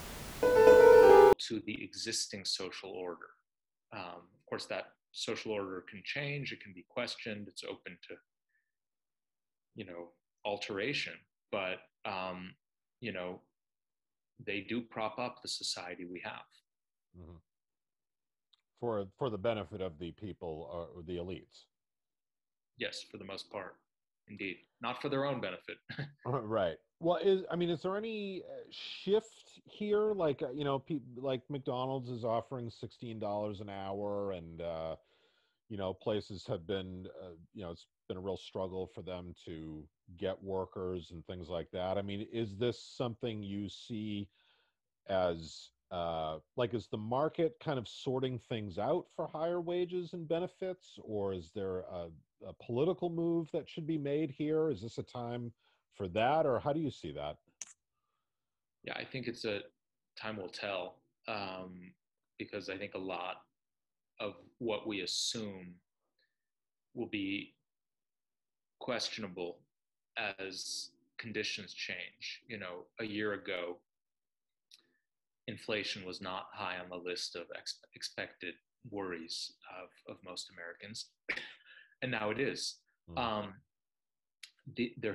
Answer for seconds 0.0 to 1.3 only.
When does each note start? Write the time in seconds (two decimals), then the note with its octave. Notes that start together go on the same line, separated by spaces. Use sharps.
0.43 B4
0.55 A4
0.67 B4
0.80 A#4
0.92 A4
1.03 G4
1.09 G#4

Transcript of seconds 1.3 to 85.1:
to the existing social order. Um, of course, that social order can change, it can be questioned, it's open to, you know, alteration. But, um, you know, they do prop up the society we have. Mm-hmm for for the benefit of the people or the elites. Yes, for the most part, indeed, not for their own benefit. Right. Well, is I mean, is there any uh, shift here? Like uh, you know, pe- like McDonald's is offering sixteen dollars an hour, and uh, you know, places have been, uh, you know, it's been a real struggle for them to get workers and things like that. I mean, is this something you see as uh, like is the market kind of sorting things out for higher wages and benefits or is there a, a, political move that should be made here? Is this a time for that or how do you see that? Yeah i think it's a time will tell um, because i think a lot of what we assume will be questionable as conditions change. You know a year ago inflation was not high on the list of ex- expected worries of, of most Americans. and now it is. Mm. Um, the, there